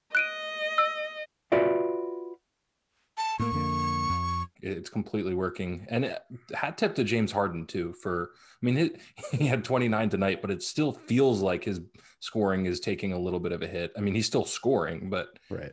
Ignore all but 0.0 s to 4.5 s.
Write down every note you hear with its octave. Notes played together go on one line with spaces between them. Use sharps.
D#5 F#6 D7 D#7
E6
F4 F#4 B4 D5 E5
A5
A2 A#3 C#6
F2 D3 A#3
F2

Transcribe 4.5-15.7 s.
It's completely working. And it, hat tip to James Harden too for. I mean, he, he had 29 tonight, but it still feels like his scoring is taking a little bit of a hit. I mean, he's still scoring, but right.